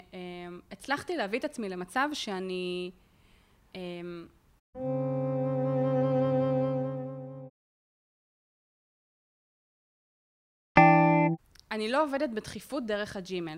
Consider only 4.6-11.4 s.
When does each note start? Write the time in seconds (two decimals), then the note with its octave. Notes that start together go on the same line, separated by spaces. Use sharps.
4.78 C#3 C4
10.77 E3 D4 G5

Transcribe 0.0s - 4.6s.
שהצלחתי להביא את עצמי למצב שאני... אמ,